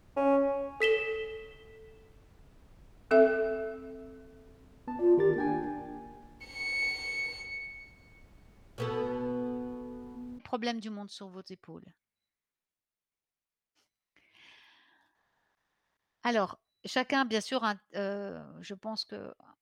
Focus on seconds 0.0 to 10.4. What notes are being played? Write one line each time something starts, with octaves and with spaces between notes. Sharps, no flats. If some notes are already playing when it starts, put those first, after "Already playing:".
C#4
A4 B6 E7 G7
C4 A4 E5
B3 A5
F4 D5
D#3 G4 A#4 A6
A#3 D4 G5 G#5
C#7
B2 B3 A4